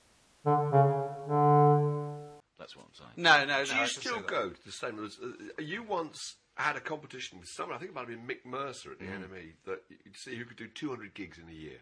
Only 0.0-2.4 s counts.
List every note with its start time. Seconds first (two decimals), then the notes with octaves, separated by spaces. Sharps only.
0.46 D3
0.73 C#3
1.26 D3